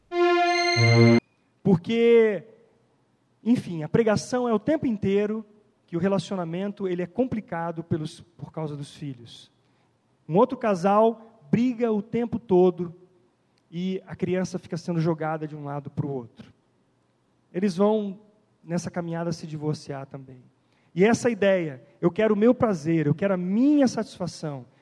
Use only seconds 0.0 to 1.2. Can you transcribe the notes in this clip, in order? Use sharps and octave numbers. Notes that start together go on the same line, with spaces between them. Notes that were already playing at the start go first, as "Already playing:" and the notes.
F4
C7
A#2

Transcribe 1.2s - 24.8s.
Porque, enfim, a pregação é o tempo inteiro que o relacionamento ele é complicado pelos, por causa dos filhos. Um outro casal briga o tempo todo e a criança fica sendo jogada de um lado para o outro. Eles vão nessa caminhada se divorciar também. E essa ideia, eu quero o meu prazer, eu quero a minha satisfação.